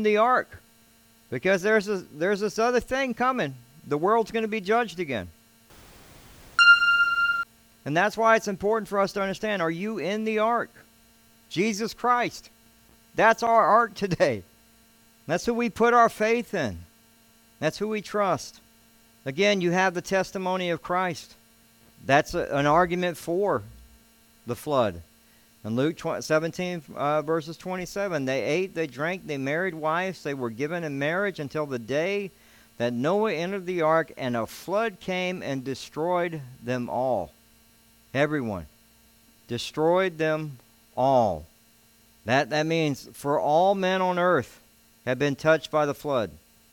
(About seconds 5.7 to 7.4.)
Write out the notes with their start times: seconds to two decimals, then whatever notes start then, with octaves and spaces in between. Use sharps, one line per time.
6.59 F6